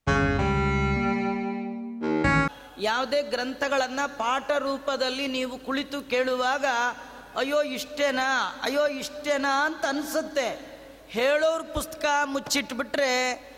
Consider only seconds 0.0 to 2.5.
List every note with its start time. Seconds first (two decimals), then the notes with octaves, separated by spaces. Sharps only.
0.07 G1 E2 C#3
0.39 C#2 G3
0.96 A#3
2.02 D#2
2.24 A1 D#3 C#4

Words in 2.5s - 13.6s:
ಯಾವುದೇ ಗ್ರಂಥಗಳನ್ನು ಪಾಠ ರೂಪದಲ್ಲಿ ನೀವು ಕುಳಿತು ಕೇಳುವಾಗ, ಅಯ್ಯೋ ಇಷ್ಟೇನಾ ಅಯ್ಯೋ ಇಷ್ಟೇನಾ ಅಂತ ಅನಿಸುತ್ತೆ. ಹೇಳೋರ ಪುಸ್ತಕ ಮುಚ್ಚಿಟ್ಬಿಟ್ರೆ